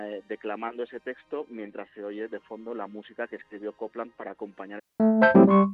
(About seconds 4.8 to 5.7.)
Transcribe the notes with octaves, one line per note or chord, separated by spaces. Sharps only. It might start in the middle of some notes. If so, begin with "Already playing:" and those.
A3
C5 E5 A5 G6
F#3 G3 A3 C4 E4 G4
G3 C6 C#6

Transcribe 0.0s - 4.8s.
declamando ese texto mientras se oye de fondo la música que escribió Copland para acompañar